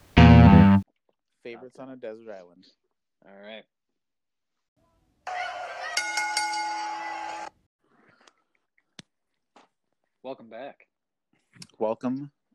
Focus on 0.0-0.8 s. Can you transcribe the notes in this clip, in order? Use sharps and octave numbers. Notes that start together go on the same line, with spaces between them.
E2 A#2
G2
E2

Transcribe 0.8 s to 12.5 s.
favorites Top on a desert island. All right. Welcome back. Welcome,